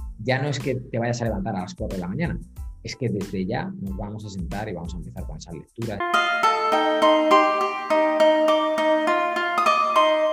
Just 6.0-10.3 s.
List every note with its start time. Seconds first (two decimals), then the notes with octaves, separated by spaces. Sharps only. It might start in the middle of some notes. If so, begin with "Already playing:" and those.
Already playing: F4
6.14 D#5 F5
6.43 A4 A5
6.72 D#4 G5
7.02 D#4 C6
7.31 G4 C6
7.61 G4
7.90 D#4
8.20 D#4
8.48 D#4 D6
8.78 D#4
9.07 F4
9.36 F4
9.58 D#6
9.66 D#5 D6
9.96 D#4 C6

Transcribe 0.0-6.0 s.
Ya no es que te vayas a levantar a las 4 de la mañana, es que desde ya nos vamos a sentar y vamos a empezar con esa lectura.